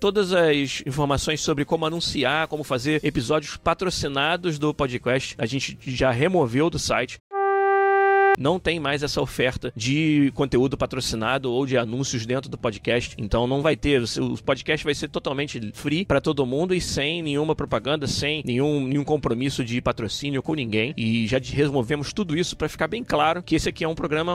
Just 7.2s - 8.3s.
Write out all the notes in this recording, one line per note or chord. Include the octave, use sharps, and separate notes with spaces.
G4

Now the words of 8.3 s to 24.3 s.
Não tem mais essa oferta de conteúdo patrocinado ou de anúncios dentro do podcast. Então não vai ter. O podcast vai ser totalmente free para todo mundo e sem nenhuma propaganda, sem nenhum, nenhum compromisso de patrocínio com ninguém. E já removemos tudo isso para ficar bem claro que esse aqui é um programa